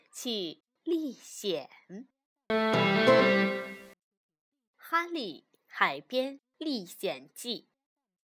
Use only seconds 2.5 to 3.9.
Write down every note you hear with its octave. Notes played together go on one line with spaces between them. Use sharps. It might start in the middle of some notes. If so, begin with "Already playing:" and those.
Already playing: A3
E3 G3
A3
C4 E4 C5
G3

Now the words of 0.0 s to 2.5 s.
去历险，